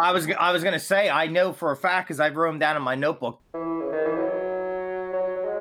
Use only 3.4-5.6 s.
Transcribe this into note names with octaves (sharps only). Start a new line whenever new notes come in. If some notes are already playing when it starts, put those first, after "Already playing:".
E3
C#3
D#3
E3
F#3
F#3
F#3
G#3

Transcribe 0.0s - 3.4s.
I was I was gonna say I know for a fact because I've wrote them down in my notebook.